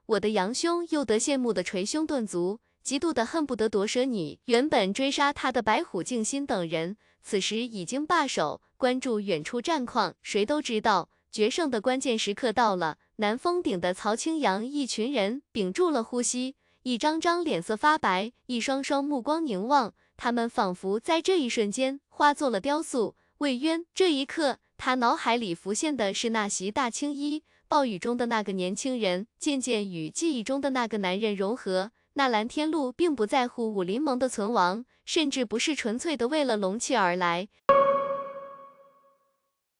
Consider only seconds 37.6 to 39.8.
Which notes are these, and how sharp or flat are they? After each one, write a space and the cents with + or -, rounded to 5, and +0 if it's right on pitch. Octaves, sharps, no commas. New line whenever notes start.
C#5 +0 C#6 +0